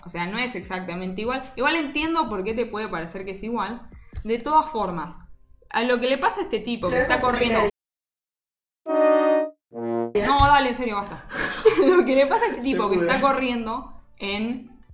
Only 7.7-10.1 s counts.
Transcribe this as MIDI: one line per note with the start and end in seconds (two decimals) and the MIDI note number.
8.88 9.43 62
8.88 9.43 63
8.88 9.43 66
8.88 9.43 75
9.74 10.03 46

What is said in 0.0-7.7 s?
O sea, no es exactamente igual. Igual entiendo por qué te puede parecer que es igual. De todas formas, a lo que le pasa a este tipo que está corriendo.